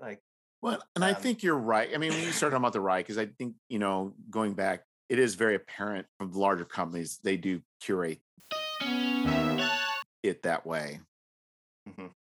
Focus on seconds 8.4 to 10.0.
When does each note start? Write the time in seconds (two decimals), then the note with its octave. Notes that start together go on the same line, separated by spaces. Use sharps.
8.52 D#5
8.82 B3 C#4
9.25 D#2 E5
9.59 C#5 A5 F#6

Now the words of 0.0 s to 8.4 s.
Like, well, and um, I think you're right. I mean, when you start talking about the ride, because I think, you know, going back, it is very apparent from the larger companies, they do curate